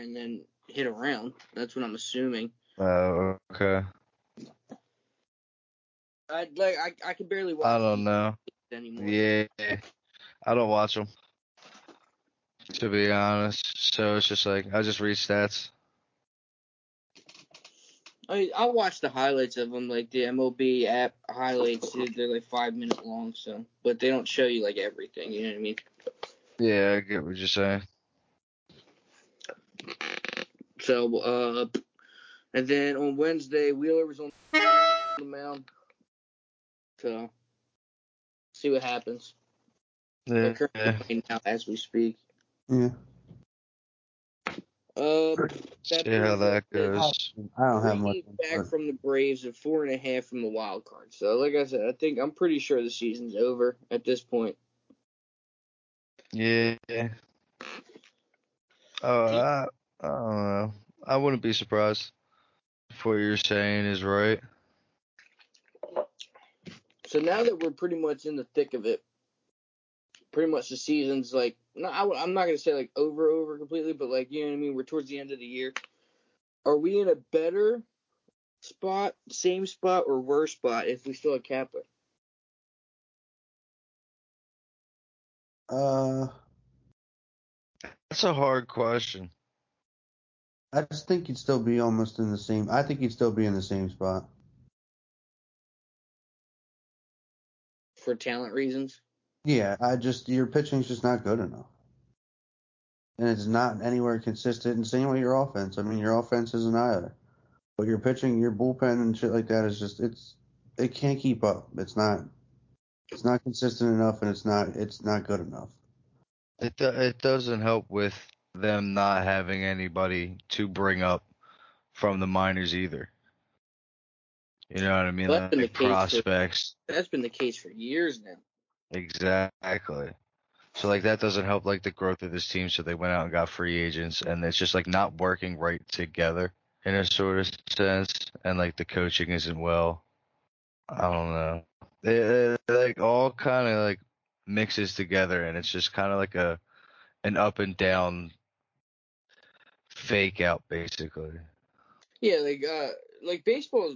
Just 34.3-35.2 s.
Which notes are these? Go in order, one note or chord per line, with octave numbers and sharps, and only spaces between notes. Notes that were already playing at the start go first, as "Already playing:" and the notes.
D#4
G#4
E5